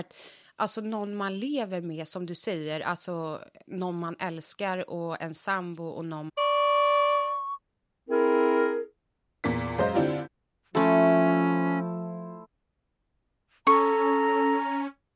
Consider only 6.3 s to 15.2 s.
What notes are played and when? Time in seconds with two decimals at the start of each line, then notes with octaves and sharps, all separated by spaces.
6.38 D5 C#6
8.10 C4 E4 G#4 A#4
9.44 E2 A#2 A#3 B6
9.78 F#2 G#3 C5 D#5 F5 G6
9.94 D3 C4 D4 E4 F4 G4
10.75 F3 A3 C#4 E4 A4 C5 A5
13.67 C#4 A4 A#5 C#6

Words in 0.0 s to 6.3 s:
att alltså någon man lever med, som du säger, alltså någon man älskar och en sambo och någon